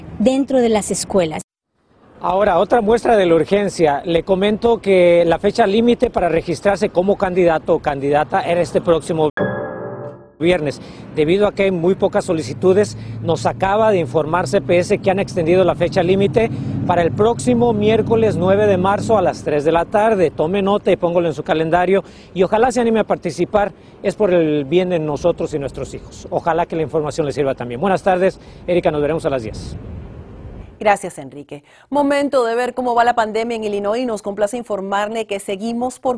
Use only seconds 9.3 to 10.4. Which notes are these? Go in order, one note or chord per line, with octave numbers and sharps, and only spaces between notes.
F1 A#1 G3 C5 G#6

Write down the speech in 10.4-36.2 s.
viernes. Debido a que hay muy pocas solicitudes, nos acaba de informar CPS que han extendido la fecha límite para el próximo miércoles 9 de marzo a las 3 de la tarde. Tome nota y póngalo en su calendario y ojalá se anime a participar. Es por el bien de nosotros y nuestros hijos. Ojalá que la información les sirva también. Buenas tardes, Erika, nos veremos a las 10. Gracias, Enrique. Momento de ver cómo va la pandemia en Illinois nos complace informarle que seguimos por